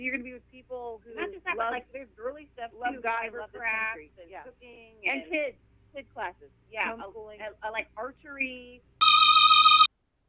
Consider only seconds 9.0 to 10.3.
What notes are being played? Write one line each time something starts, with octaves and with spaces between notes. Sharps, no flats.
D#6